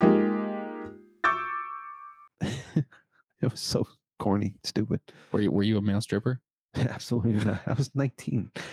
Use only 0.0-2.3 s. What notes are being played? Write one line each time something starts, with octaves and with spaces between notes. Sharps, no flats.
G#3 A#3 D#4 F4 G4
C#6 D6 E6 G6 A6